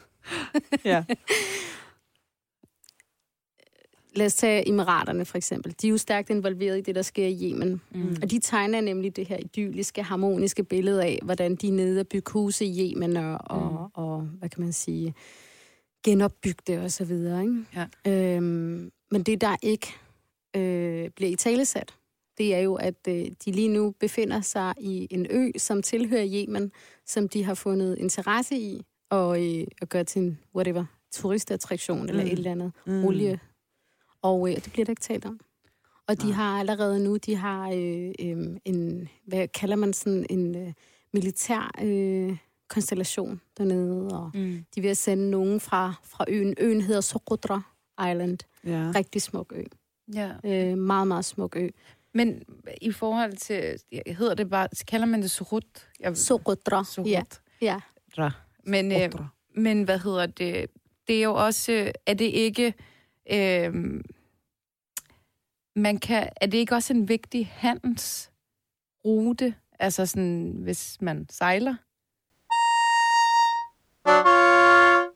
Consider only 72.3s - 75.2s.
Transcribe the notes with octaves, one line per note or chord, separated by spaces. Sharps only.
A#5
F#3 D4
F4 C#5 C#6